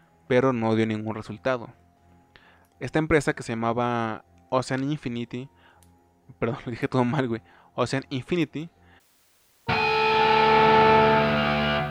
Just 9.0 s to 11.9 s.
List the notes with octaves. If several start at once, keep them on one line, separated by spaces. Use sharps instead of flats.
D2 A4 G#5